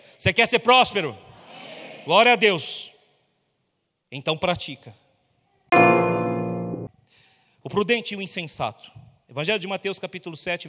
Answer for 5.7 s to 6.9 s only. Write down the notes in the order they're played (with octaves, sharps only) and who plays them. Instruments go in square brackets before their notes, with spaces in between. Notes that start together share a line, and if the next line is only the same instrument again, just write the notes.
[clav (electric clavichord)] A#1 C#3 E3 F4